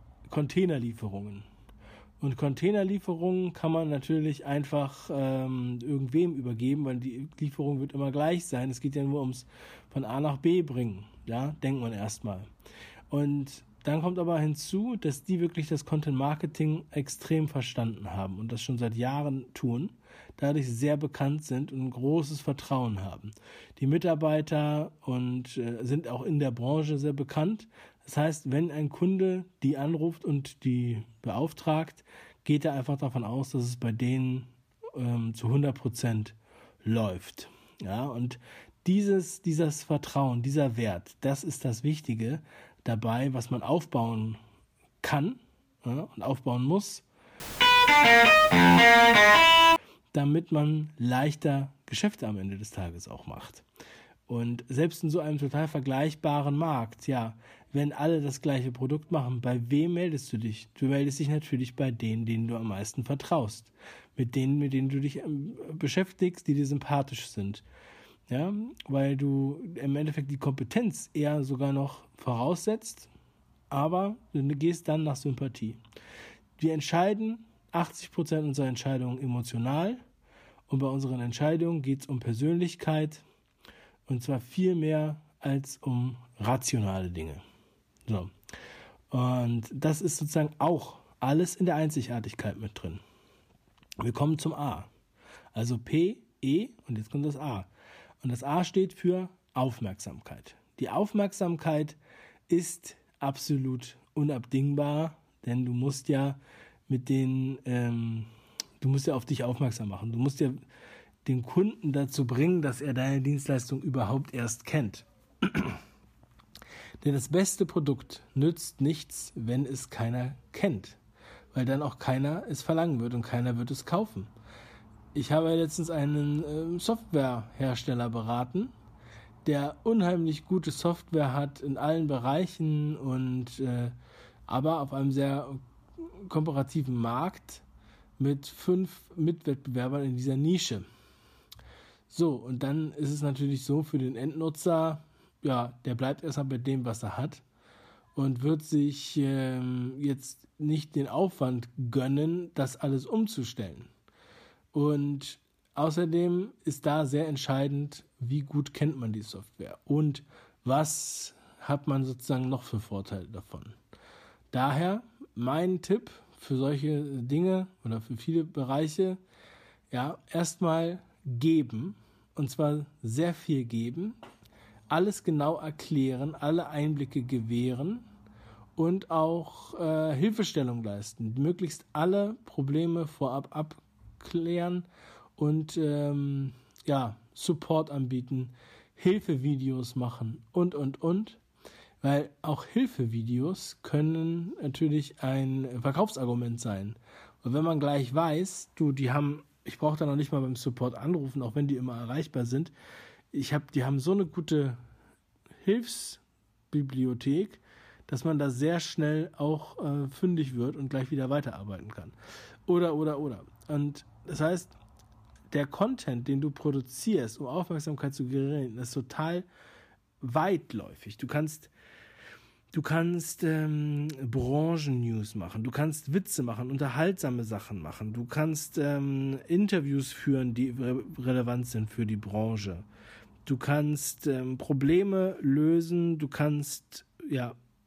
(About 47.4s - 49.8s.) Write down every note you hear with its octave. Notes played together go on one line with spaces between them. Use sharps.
B4
D4
A#3
D#5
F2
A#3
G#3
E4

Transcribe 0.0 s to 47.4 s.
Containerlieferungen. Und Containerlieferungen kann man natürlich einfach ähm, irgendwem übergeben, weil die Lieferung wird immer gleich sein. Es geht ja nur ums von A nach B bringen. Ja, denkt man erstmal. Und dann kommt aber hinzu, dass die wirklich das Content Marketing extrem verstanden haben und das schon seit Jahren tun, dadurch sehr bekannt sind und ein großes Vertrauen haben. Die Mitarbeiter und äh, sind auch in der Branche sehr bekannt. Das heißt, wenn ein Kunde die anruft und die beauftragt, geht er einfach davon aus, dass es bei denen ähm, zu 100 Prozent läuft. Ja, und dieses, dieses Vertrauen, dieser Wert, das ist das Wichtige, dabei, was man aufbauen kann ja, und aufbauen muss,